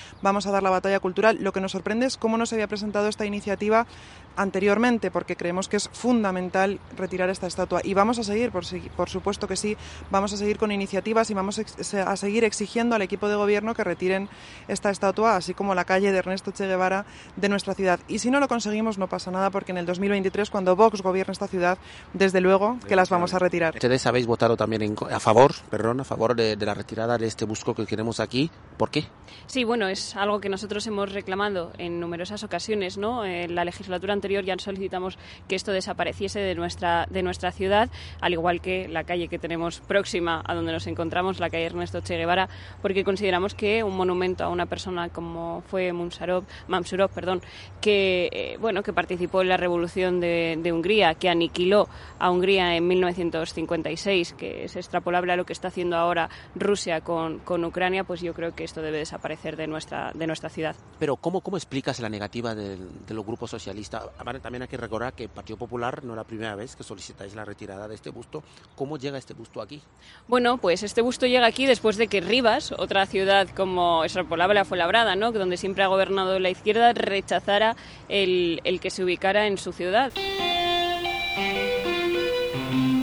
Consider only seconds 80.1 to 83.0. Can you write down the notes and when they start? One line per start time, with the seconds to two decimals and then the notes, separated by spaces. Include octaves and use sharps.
80.17 G4
80.40 F4
81.06 G5
81.37 G3
81.56 B4
81.85 F4
82.15 B4
82.54 C3
82.73 C4